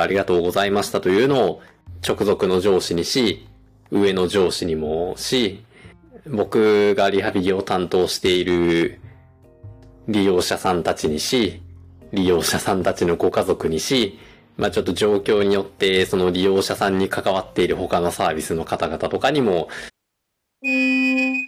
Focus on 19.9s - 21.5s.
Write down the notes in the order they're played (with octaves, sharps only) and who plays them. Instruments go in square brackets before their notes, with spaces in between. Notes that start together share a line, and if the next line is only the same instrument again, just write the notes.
[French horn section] C4 [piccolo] D#7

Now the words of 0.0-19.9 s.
ありがとうございましたというのを、直属の上司にし、上の上司にもし、僕がリハビリを担当している利用者さんたちにし、利用者さんたちのご家族にし、まあちょっと状況によってその利用者さんに関わっている他のサービスの方々とかにも